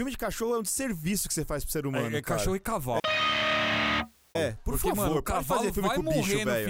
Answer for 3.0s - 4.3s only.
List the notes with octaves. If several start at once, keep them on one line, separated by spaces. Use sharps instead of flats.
D2 D#5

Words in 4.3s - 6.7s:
É, por Porque, favor, mano, o cavalo fazer filme vai com bicho, morrer no velho.